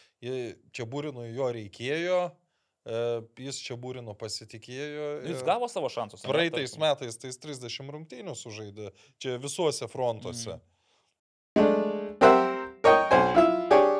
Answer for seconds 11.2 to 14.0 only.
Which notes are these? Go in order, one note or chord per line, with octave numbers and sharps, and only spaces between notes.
G#3 A3 D4
C4 G4 A#4 C5 E5 F#5
A#4 C#5 D#5 G5
B1 C5 G#5
E4 F4 E5
D4 G4 G#4 C#5 D5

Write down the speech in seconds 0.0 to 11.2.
čia būrino jo reikėjo, e, jis čia būrino pasitikėjo. Jis gavo savo šansus. Praeitais metais tais 30 rungtynių sužaidė, čia visuose frontuose. Mm.